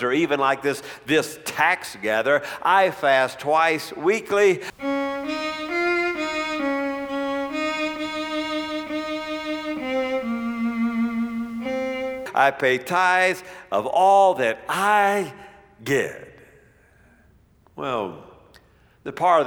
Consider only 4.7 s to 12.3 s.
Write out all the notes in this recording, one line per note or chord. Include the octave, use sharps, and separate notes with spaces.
C#4
D#4
F4
D#4
C#4
C#4
D#4
D#4
D#4
C4
A#3
C4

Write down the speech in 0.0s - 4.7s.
or even like this, this tax gatherer. I fast twice weekly,